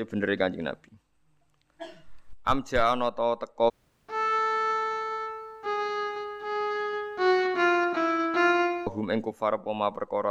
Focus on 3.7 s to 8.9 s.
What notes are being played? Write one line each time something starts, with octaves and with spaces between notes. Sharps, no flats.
A4
G#4
G#4
F#4
F4
E4
F4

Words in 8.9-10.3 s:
hum ing kufar apa ma perkara